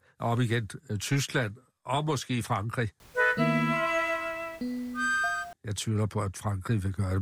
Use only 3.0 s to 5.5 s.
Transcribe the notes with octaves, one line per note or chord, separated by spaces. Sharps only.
A4 B4 D#5
D#3 A#3 B3 E4 E5
C6 F6
B3
D#6 G6
F5